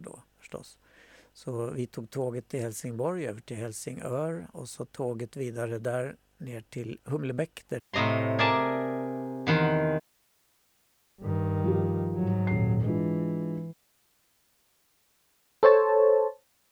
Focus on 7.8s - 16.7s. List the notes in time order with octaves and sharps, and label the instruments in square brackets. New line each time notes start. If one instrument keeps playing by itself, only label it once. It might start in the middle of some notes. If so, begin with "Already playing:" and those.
[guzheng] A2 C3 D#5 A#5 C6
G#4 A#4 D5 E5 G#5 A5
E2 D#3 F#5 C6
[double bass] G2 D#3
[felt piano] F3 G4
[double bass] G#2 F#3
[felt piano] D#1 C7
[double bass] E3 [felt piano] G#3 D4 F4
[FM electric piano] A4 C5 C#5 A5